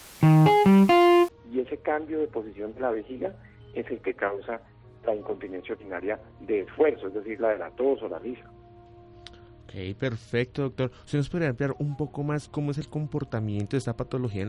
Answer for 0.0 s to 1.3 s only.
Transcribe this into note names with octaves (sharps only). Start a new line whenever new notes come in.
D#3
G#4
G3
F4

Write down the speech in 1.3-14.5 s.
y ese cambio de posición de la vejiga es el que causa la incontinencia urinaria de esfuerzo, es decir, la de la tos o la risa. Ok, perfecto, doctor. ¿Usted nos podría ampliar un poco más cómo es el comportamiento de esta patología en